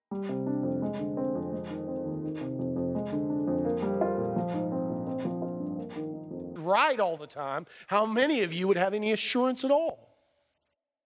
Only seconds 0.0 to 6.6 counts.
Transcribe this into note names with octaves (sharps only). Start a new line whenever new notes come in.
G3
C3
D4
F2
G#3
D3
C4
F2
G#3
D#3
C4
D#2
D#3
C3
F2
F2
G#3
D3
D4
F2
A#3
G3
F4
A#2
F3
G#2
C4
A#1
C4
F3
F4
G2
A#3
D#3
D#4
F2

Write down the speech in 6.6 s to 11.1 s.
right all the time, how many of you would have any assurance at all?